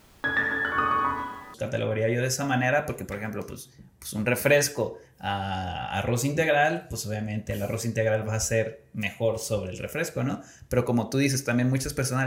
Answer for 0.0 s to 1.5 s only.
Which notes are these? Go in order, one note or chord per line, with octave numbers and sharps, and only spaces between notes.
G#6
A6
G#6
F#6
C#6
D#6
C#6
B5